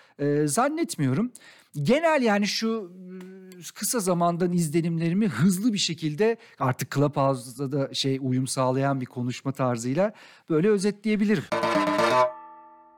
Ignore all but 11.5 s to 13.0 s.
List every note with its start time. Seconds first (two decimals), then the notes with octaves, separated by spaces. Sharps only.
11.52 A2
11.63 A2
11.75 G2
11.87 G2
11.98 A2
12.10 B2